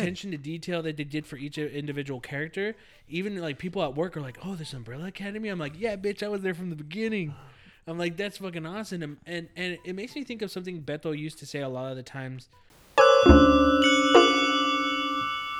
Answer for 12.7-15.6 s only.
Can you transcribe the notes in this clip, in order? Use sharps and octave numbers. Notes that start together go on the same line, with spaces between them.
A#4 C5 C#5 G#5 D6 E6 F#6
D2 C#4 D4 F4 C5
F#6 C#7 F#7
F4 G#4 A#4 D6 F#6